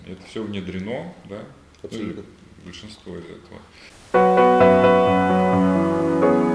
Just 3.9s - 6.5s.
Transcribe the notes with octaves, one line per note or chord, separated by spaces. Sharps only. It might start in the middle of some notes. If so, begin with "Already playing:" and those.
F#3 F#4 B4
B3 F#4 B4
F#2 B4 E5
F#2 B4 E5
F#2
F#3
F#2
E3
E3
B3 G#4 C#5